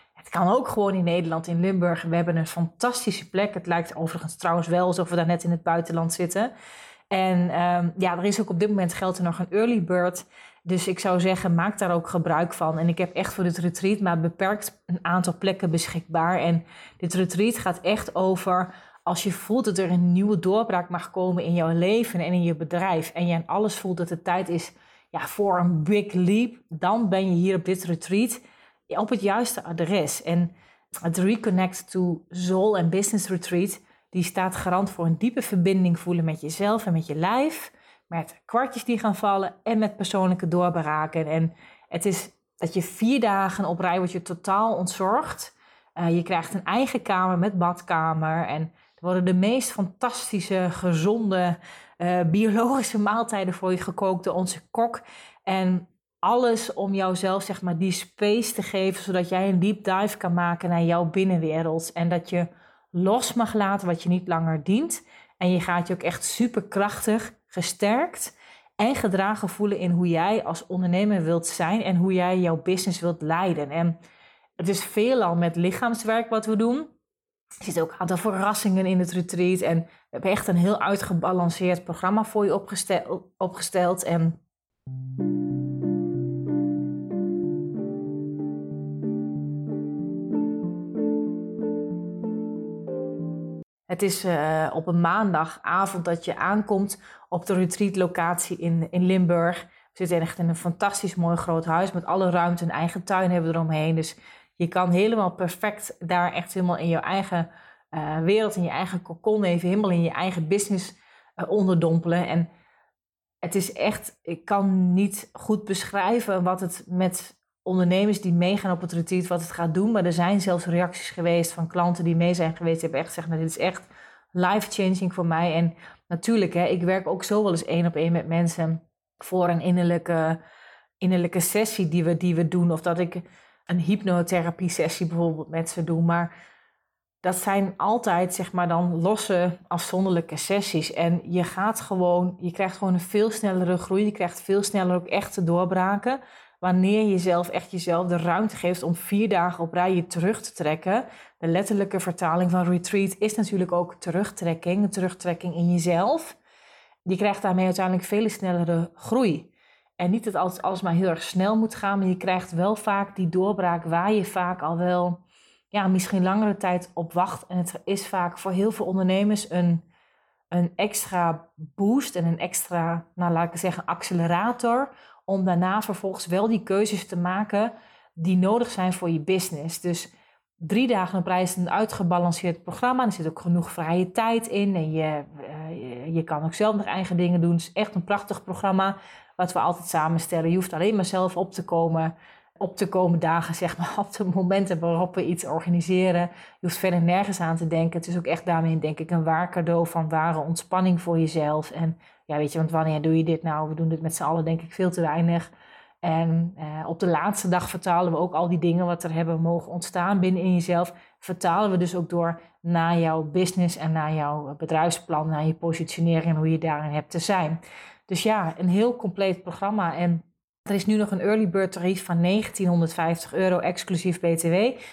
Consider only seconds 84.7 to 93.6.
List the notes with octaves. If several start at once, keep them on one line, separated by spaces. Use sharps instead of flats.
C3
G3 D4 F4
C3
G3 D4 F4
C3
G3 D4 F4
C3
G3 D4 F4
D3
A3 D4 G4
D3
A3 D4 G4
D3
A3 D4 G4
D3
A3 D4 G4
F3
A3 D4 A4
F3
A3 D4 A4
F3
A3 D4 A4
F3
A3 D4 A4
E3
A#3 D4 G4 C5
E3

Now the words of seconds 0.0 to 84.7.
het kan ook gewoon in Nederland, in Limburg. We hebben een fantastische plek. Het lijkt overigens trouwens wel alsof we daar net in het buitenland zitten. En um, ja, er is ook op dit moment geldt er nog een early bird. Dus ik zou zeggen, maak daar ook gebruik van. En ik heb echt voor dit retreat maar beperkt een aantal plekken beschikbaar. En dit retreat gaat echt over als je voelt dat er een nieuwe doorbraak mag komen in jouw leven en in je bedrijf. En je aan alles voelt dat het tijd is ja, voor een big leap. Dan ben je hier op dit retreat op het juiste adres. En het Reconnect to Soul and Business Retreat die staat garant voor een diepe verbinding voelen met jezelf en met je lijf. Met kwartjes die gaan vallen en met persoonlijke doorbraken. En het is dat je vier dagen op rij wordt je totaal ontzorgd. Uh, je krijgt een eigen kamer met badkamer. En worden de meest fantastische, gezonde, uh, biologische maaltijden voor je gekookt door onze kok. En alles om jouzelf, zeg maar, die space te geven, zodat jij een deep dive kan maken naar jouw binnenwereld. En dat je los mag laten wat je niet langer dient. En je gaat je ook echt superkrachtig, gesterkt en gedragen voelen in hoe jij als ondernemer wilt zijn en hoe jij jouw business wilt leiden. En het is veelal met lichaamswerk wat we doen. Er zitten ook een aantal verrassingen in het retreat. En we hebben echt een heel uitgebalanceerd programma voor je opgesteld. opgesteld. En